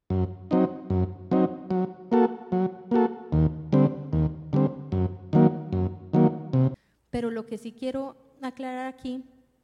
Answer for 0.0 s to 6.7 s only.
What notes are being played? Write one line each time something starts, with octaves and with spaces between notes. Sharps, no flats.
F#2
F#3 C4 D#4
F#2
F#3 C4 D#4
F#3
A#3 F#4 A4
F#3
A#3 F#4 A4
D#2
D3 G3 C4
D#2
D3 G3 C4
F#2
D#3 F#3 A#3
F#2
D#3 F#3 A#3
C3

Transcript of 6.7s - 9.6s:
Pero lo que sí quiero aclarar aquí